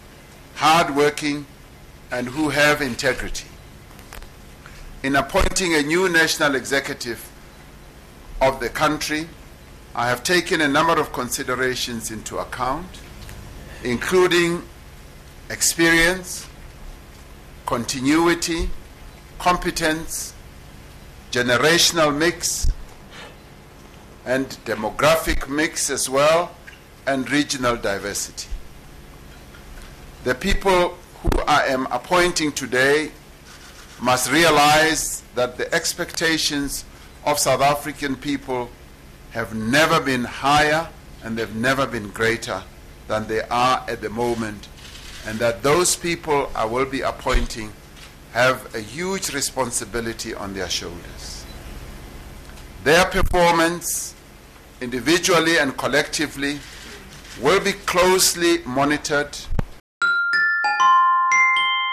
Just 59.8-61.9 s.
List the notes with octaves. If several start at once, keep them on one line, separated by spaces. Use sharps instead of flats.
F6
A6
G#5
C6
C7
G7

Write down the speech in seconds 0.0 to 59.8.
hardworking, and who have integrity. In appointing a new national executive of the country, I have taken a number of considerations into account, including experience, continuity, competence, generational mix, and demographic mix as well, and regional diversity. The people who I am appointing today must realize that the expectations of South African people have never been higher and they've never been greater than they are at the moment, and that those people I will be appointing have a huge responsibility on their shoulders. Their performance, individually and collectively, will be closely monitored